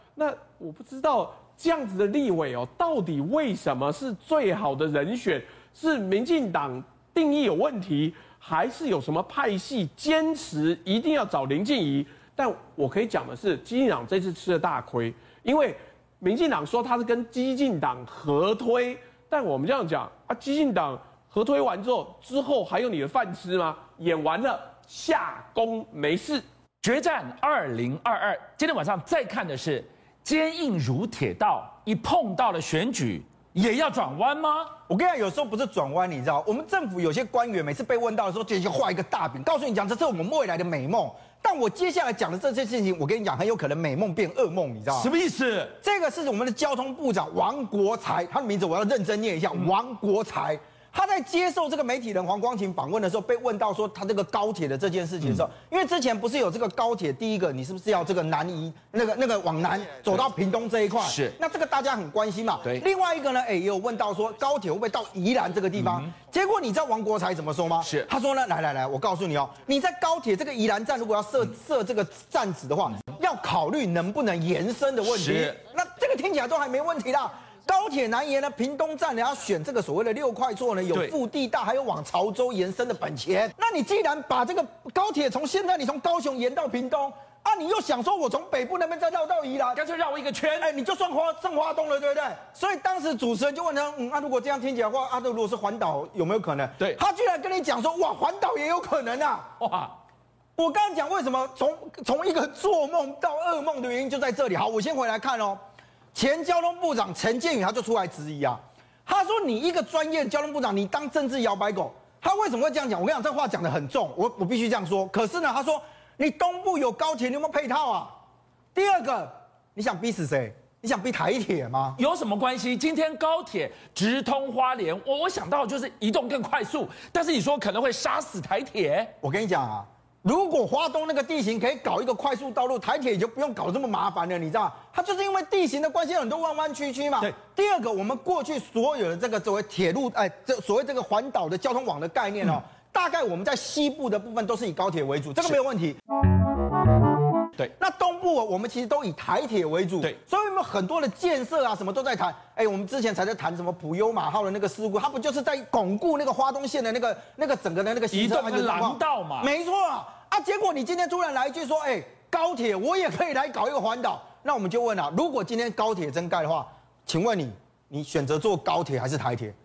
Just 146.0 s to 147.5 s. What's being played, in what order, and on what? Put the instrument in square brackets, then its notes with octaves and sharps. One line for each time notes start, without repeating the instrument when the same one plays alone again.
[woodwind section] A3 C#4
[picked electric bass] F#2 [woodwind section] B2
[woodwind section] A3 C#4
C#2
C#3 G#3 D4 F#4
[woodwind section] C#2 [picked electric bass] A2
[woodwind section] C#3 G#3 D4 F#4
D3
A3 C#4 E4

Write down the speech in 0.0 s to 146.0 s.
那我不知道。这样子的立委哦，到底为什么是最好的人选？是民进党定义有问题，还是有什么派系坚持一定要找林静怡？但我可以讲的是，基进党这次吃了大亏，因为民进党说他是跟激进党合推，但我们这样讲啊，激进党合推完之后，之后还有你的饭吃吗？演完了，下工没事。决战二零二二，今天晚上再看的是。坚硬如铁道，一碰到了选举也要转弯吗？我跟你讲，有时候不是转弯，你知道，我们政府有些官员每次被问到的时候，就就画一个大饼，告诉你讲这是我们未来的美梦。但我接下来讲的这些事情，我跟你讲，很有可能美梦变噩梦，你知道吗？什么意思？这个是我们的交通部长王国才，他的名字我要认真念一下，王国材。他在接受这个媒体人黄光琴访问的时候，被问到说他这个高铁的这件事情的时候，因为之前不是有这个高铁，第一个你是不是要这个南移，那个那个往南走到屏东这一块？是。那这个大家很关心嘛？对。另外一个呢，哎，也有问到说高铁会不会到宜兰这个地方？结果你知道王国才怎么说吗？是。他说呢，来来来，我告诉你哦，你在高铁这个宜兰站如果要设设这个站址的话，要考虑能不能延伸的问题。是。那这个听起来都还没问题啦。高铁南延呢，屏东站你要选这个所谓的六块座呢，有腹地大，还有往潮州延伸的本钱。那你既然把这个高铁从现在你从高雄延到屏东，啊，你又想说我从北部那边再绕到宜兰，干脆绕一个圈，哎，你就算花正花东了，对不对？所以当时主持人就问他，嗯，啊，如果这样听起来的话，啊，那如果是环岛有没有可能？对，他居然跟你讲说，哇，环岛也有可能啊，哇！我刚刚讲为什么从从一个做梦到噩梦的原因就在这里。好，我先回来看哦。前交通部长陈建宇他就出来质疑啊，他说：“你一个专业交通部长，你当政治摇摆狗。”他为什么会这样讲？我跟你讲，这话讲的很重，我我必须这样说。可是呢，他说：“你东部有高铁，你有没有配套啊？”第二个，你想逼死谁？你想逼台铁吗？有什么关系？今天高铁直通花莲，我我想到就是移动更快速，但是你说可能会杀死台铁？我跟你讲啊。如果花东那个地形可以搞一个快速道路，台铁也就不用搞这么麻烦了，你知道吗？它就是因为地形的关系，很多弯弯曲曲嘛。对。第二个，我们过去所有的这个作为铁路，哎，这所谓这个环岛的交通网的概念哦，嗯、大概我们在西部的部分都是以高铁为主，这个没有问题。